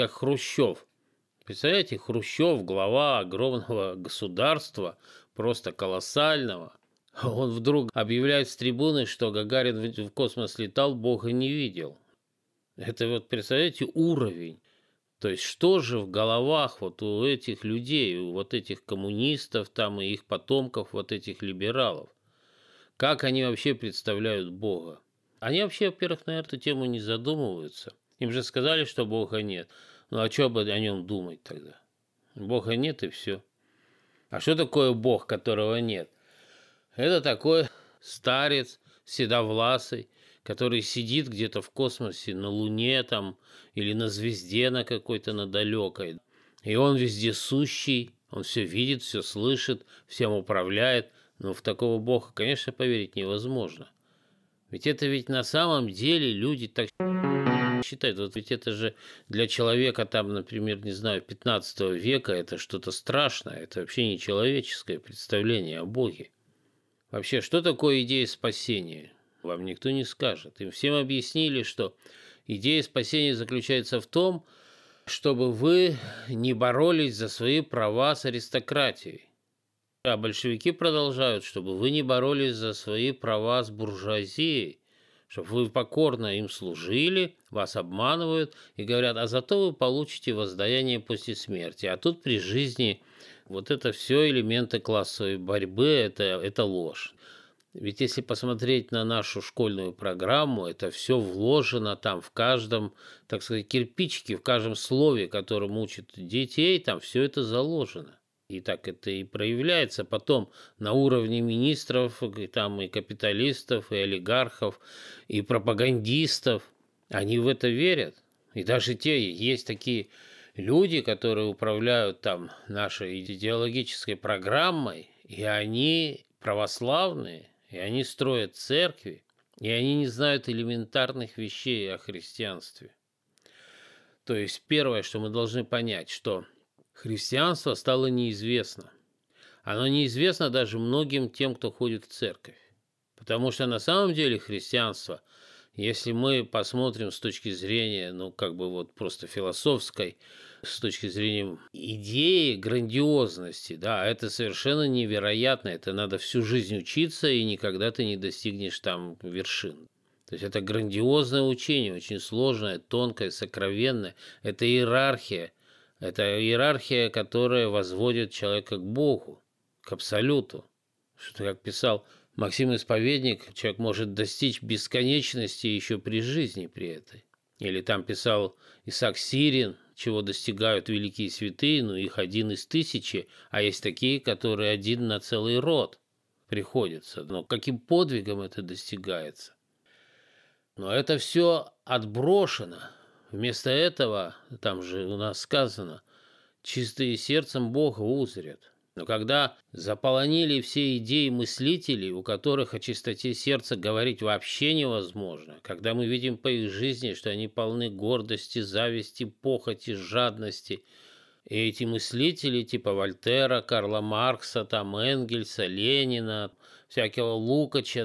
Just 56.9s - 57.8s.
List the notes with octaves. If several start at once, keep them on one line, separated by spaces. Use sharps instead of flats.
F#3
C#3
B2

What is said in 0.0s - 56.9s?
как Хрущев. Представляете, Хрущев, глава огромного государства, просто колоссального. Он вдруг объявляет с трибуны, что Гагарин в космос летал, Бога не видел. Это вот, представляете, уровень. То есть что же в головах вот у этих людей, у вот этих коммунистов там и их потомков, вот этих либералов? Как они вообще представляют Бога? Они вообще, во-первых, на эту тему не задумываются. Им же сказали, что Бога нет. Ну а что бы о нем думать тогда? Бога нет и все. А что такое Бог, которого нет? Это такой старец, седовласый, который сидит где-то в космосе, на Луне там, или на звезде на какой-то на далекой. И он везде сущий, он все видит, все слышит, всем управляет. Но в такого Бога, конечно, поверить невозможно. Ведь это ведь на самом деле люди так